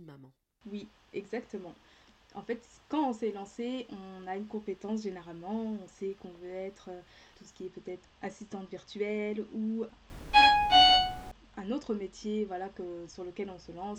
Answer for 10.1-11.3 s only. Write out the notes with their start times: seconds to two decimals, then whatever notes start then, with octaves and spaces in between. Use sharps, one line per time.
10.34 G#5
10.71 F#5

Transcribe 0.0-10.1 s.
maman. Oui, exactement. En fait, quand on s'est lancé, on a une compétence généralement. On sait qu'on veut être euh, tout ce qui est peut-être assistante virtuelle ou